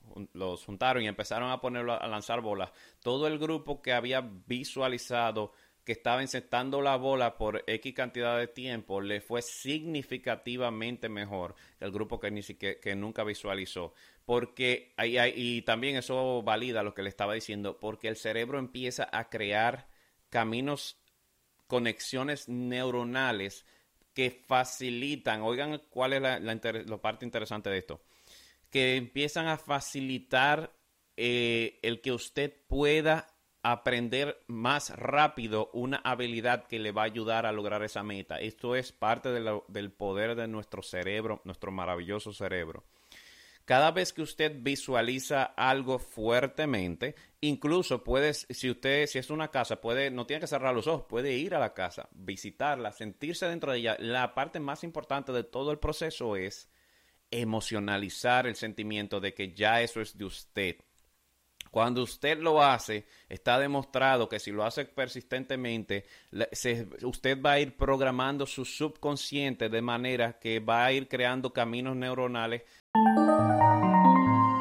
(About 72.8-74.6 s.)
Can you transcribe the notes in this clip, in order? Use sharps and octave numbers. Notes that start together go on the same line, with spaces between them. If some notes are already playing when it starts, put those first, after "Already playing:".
A3 A5
G5
D#4 D5
D#5
A2 D#5
F#5
A2 A#5
A#5
F#3 C6
A#5
C4 A#5
C6
A2